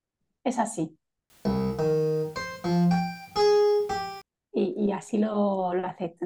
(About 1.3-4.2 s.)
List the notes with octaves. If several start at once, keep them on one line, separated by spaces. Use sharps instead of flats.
C2
D#3
C5
F3
G5
G#4
G4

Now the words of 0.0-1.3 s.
es así